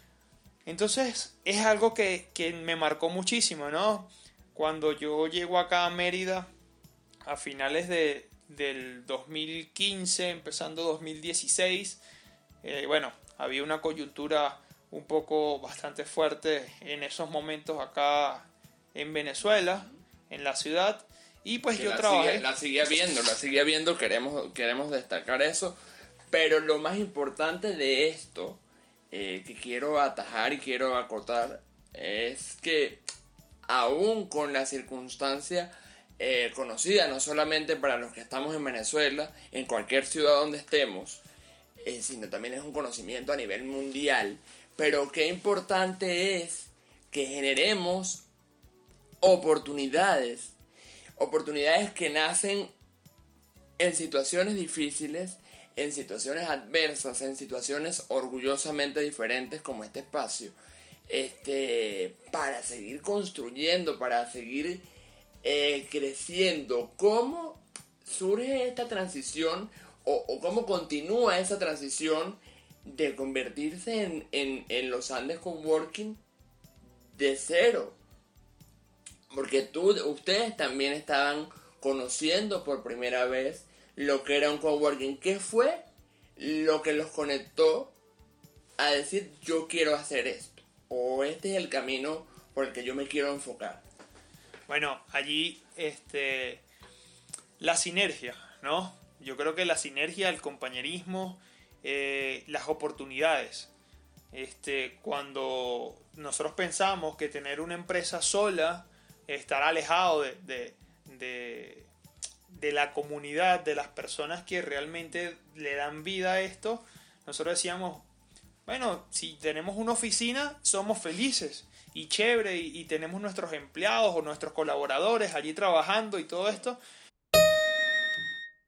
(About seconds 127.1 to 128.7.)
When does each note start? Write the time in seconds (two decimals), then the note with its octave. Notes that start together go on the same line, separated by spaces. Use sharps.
127.34 D#5 A#6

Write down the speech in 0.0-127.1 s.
Entonces es algo que, me marcó muchísimo, ¿no? Cuando yo llego acá a Mérida a finales de, del 2015, empezando 2016, eh, bueno, había una coyuntura un poco bastante fuerte en esos momentos acá en Venezuela, en la ciudad. Y pues yo la trabajé. la seguía viendo, la seguía viendo, queremos, queremos destacar eso. Pero lo más importante de esto, eh, que quiero atajar y quiero acotar, es que aún con la circunstancia eh, conocida, no solamente para los que estamos en Venezuela, en cualquier ciudad donde estemos, eh, sino también es un conocimiento a nivel mundial, pero qué importante es que generemos oportunidades, oportunidades que nacen en situaciones difíciles, en situaciones adversas, en situaciones orgullosamente diferentes como este espacio, este, para seguir construyendo, para seguir eh, creciendo. ¿Cómo surge esta transición o, o cómo continúa esa transición? De convertirse en, los Andes Coworking de cero. Porque tú, ustedes también estaban conociendo por primera vez lo que era un coworking. ¿Qué fue lo que los conectó a decir yo quiero hacer esto? O este es el camino por el que yo me quiero enfocar. Bueno, allí este la sinergia, ¿no? Yo creo que la sinergia, el compañerismo, eh, las oportunidades. Este, cuando nosotros pensamos que tener una empresa sola, estar alejado de, de, la comunidad, de las personas que realmente le dan vida a esto, nosotros decíamos, bueno, si tenemos una oficina, somos felices y chévere y, tenemos nuestros empleados o nuestros colaboradores allí trabajando y todo esto.